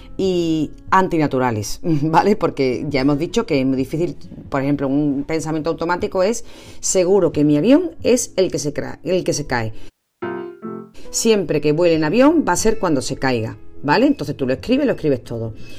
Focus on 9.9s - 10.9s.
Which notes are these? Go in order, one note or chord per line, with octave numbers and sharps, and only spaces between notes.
C2 F4
C3 F3 A3